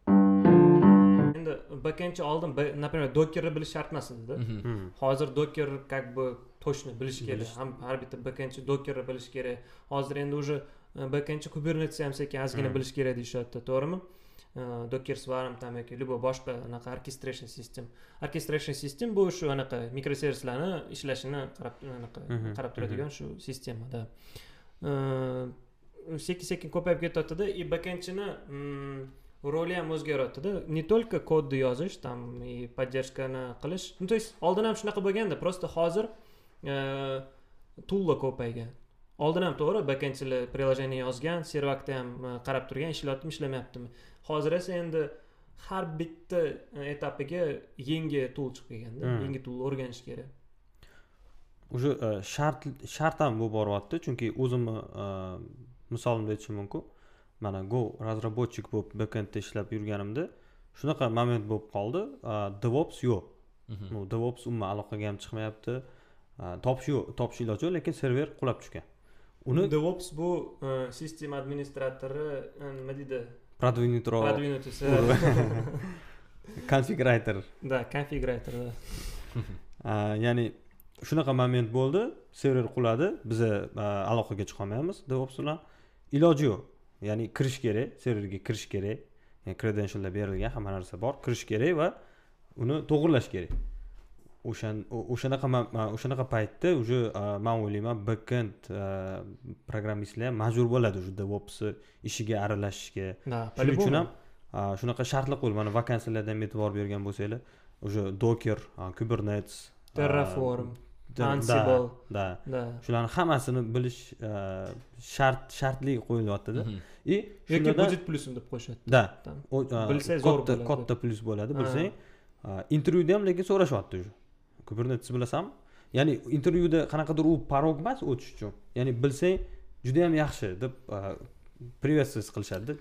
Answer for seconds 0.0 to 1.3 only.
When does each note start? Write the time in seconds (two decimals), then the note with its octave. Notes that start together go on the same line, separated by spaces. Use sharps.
0.07 G2
0.45 D3 F3
0.82 G2
1.19 D3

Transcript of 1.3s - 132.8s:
endi backendchi oldin например dokkerni bilish shart emas edida hozir docker как бы точно bilish kerak ham har bitta backendchi dokkerni bilish kerak hozir endi уже backendchi kubernetesni ham sekin ozgina bilish kerak deyishyapti to'g'rimi docker svarm там yoki любой boshqa anaqa orchestration system orchestration system bu shu anaqa mikroservislarni ishlashini qarab anaqa qarab turadigan shu sistemada sekin sekin ko'payib ketyaptida и backendchini mm, roli ham o'zgaryaptida не только kodni yozish там и поддержкani qilish ну то есть oldin ham shunaqa bo'lganda просто hozir tullar ko'paygan oldin ham to'g'ri backendchilar приложение yozgan servakda ham e, qarab turgan ishlayaptimi ishlamayaptimi hozir esa endi har bitta e, etapiga yangi tool chiqib kelganda Hmm. yangi tool o'rganish kerak. Уже e, shart shart ham bo'lib boryapti chunki o'zimni misolimda aytishim mumkin. Mana go разработчик bo'lib backendda ishlab yurganimda shunaqa moment bo'lib qoldi. Devops yo'q. Mhm. devops umuman aloqaga ham chiqmayapti. Topish yo'q topish iloji yo'q lekin server qulab tushgan uni devops bu e, sistema administratori e, nima deydi? Продвинутро продвинутыйsi konfigurator да konfigurator ya'ni shunaqa moment bo'ldi server quladi biza aloqaga chiqolmayapmiz devops bilan iloji yo'q ya'ni kirish kerak serverga kirish kerak credentiallar berilgan hamma narsa bor kirish kerak va uni to'g'irlash kerak o'shanaqa o'shanaqa paytda уже man o'ylayman backend a, programmistlar ham majbur bo'ladi уже devopsni ishiga aralashishga. Да shuning uchun ham shunaqa shartlar qo'yildi mana vakansiyalarda ham e'tibor bergan bo'lsanglar уже docker kubernetes terraform Ansible. da да. Shularni hammasini bilish shart shartli qo'yilyaptida. И yoki будет plyusim deb qo'yishadi da Там. o- a, Bilsa zo'r katta plyus bo'ladi. Bilsang intervyuda ham lekin so'rashyapti уже kubernetes bilasanmi ya'ni intervyuda qanaqadir u parog emas o'tish uchun. Ya'ni bilsang juda yam yaxshi deb приветствовать qilishadida